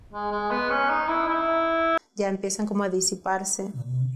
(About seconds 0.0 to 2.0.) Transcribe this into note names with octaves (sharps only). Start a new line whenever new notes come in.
G#3
G#3
B3
C#4
D#4
E4
E4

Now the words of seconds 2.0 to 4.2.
ya empiezan como a disiparse.